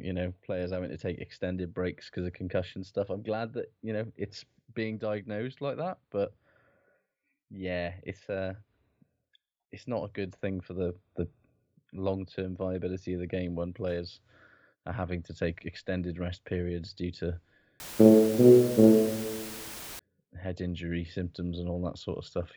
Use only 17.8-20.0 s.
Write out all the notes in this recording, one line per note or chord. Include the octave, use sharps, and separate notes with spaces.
A2
B2
A2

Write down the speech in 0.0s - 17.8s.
You know, players having to take extended breaks because of concussion stuff. I'm glad that you know it's being diagnosed like that, but yeah, it's uh, it's not a good thing for the the long term viability of the game when players are having to take extended rest periods due to